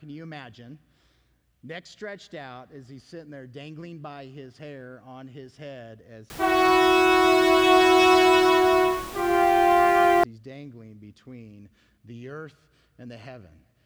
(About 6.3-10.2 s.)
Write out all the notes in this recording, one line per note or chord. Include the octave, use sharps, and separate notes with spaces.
E4 F#4
F4 G4